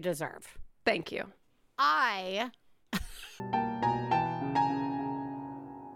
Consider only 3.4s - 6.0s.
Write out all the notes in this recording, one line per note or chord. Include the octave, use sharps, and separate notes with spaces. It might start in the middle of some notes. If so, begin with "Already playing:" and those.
Already playing: B2 G3 A5
A#3 G5 A5
B2 G#5 A#5
E3 G5 A5
C#3
G#5 A#5
C#3
C#3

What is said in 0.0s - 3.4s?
deserve. Thank you. I